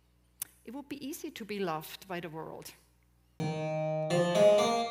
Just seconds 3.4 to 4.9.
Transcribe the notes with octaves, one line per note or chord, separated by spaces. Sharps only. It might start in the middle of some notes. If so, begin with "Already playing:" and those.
Already playing: D#3
F3
G#3
A#3